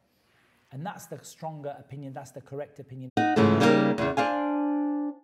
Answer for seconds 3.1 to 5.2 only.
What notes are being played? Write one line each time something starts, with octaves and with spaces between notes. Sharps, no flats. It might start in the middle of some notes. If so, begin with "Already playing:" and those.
D#4 F#5
G#2 C#3 E3 F3 A3
C#3 G3 A#3 D#4 F4 A#4
E2 C#3
D4 C5 F5 G#5